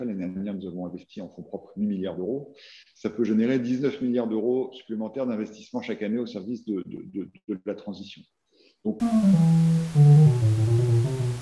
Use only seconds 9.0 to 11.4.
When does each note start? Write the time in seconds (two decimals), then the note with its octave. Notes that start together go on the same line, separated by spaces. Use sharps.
9.01 A#3
9.11 A3
9.23 G3
9.33 E3
9.95 D3
10.05 D3
10.16 D#3
10.26 B2
10.41 A2
10.57 A2
10.67 A#2
10.78 B2
10.88 A#2
11.04 C3
11.19 B2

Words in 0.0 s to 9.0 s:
L'année dernière, nous avons investi en fonds propres 8 milliards d'euros. Ça peut générer 19 milliards d'euros supplémentaires d'investissement chaque année au service de, la transition.